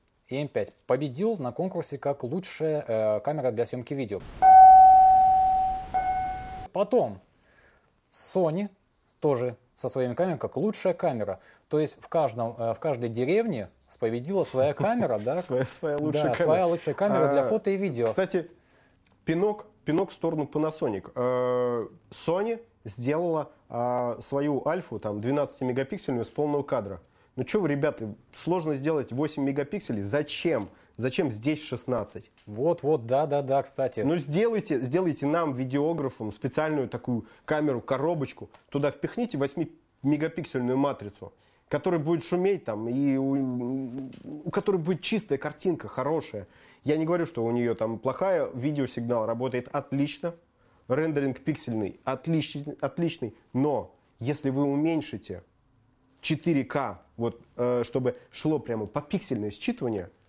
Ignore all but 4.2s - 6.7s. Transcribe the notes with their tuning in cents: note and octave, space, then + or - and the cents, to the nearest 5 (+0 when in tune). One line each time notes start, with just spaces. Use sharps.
F#5 +35
F#5 +20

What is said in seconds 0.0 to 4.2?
EM5 победил на конкурсе как лучшая э, камера для съемки видео.